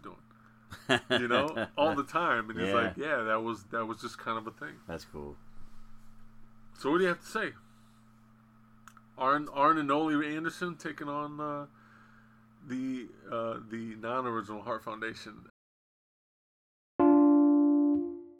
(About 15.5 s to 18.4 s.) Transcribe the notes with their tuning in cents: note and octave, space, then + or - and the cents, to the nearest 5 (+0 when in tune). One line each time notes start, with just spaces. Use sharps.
D4 -20 F4 -10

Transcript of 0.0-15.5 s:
doing? You know, all the time, and he's like, yeah, that was that was just kind of a thing. That's cool. So what do you have to say? Arn Arn and Ole Anderson taking on uh, the uh, the non-original Hart Foundation